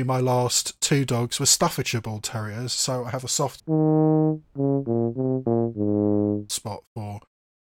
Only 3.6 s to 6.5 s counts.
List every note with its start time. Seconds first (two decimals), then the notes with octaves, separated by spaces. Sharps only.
3.69 D#3
4.57 C#3
4.87 A#2
5.16 C3
5.46 A#2
5.76 G#2